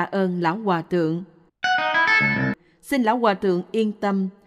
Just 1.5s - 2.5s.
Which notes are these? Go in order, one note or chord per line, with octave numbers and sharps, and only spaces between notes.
F#5
D#4
E4
A4
C#2
C2